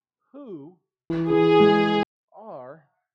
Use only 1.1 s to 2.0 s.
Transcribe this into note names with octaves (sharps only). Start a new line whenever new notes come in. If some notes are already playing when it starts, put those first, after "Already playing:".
Already playing: E3
E3 G#4
G#3